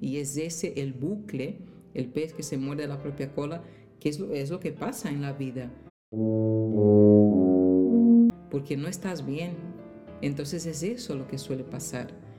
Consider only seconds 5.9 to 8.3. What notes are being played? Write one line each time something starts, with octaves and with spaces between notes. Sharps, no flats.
A2
G#2
F#2
A#3